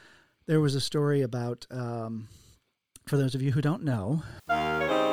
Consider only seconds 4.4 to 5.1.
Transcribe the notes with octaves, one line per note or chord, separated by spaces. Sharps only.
D#2 F5
C#5
C#3 G3 C4 D#4 C5